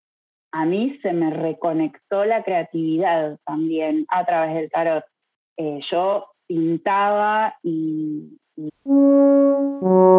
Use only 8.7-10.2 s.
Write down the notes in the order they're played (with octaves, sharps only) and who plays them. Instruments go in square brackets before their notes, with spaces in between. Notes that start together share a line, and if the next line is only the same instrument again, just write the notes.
[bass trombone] C#4
F#3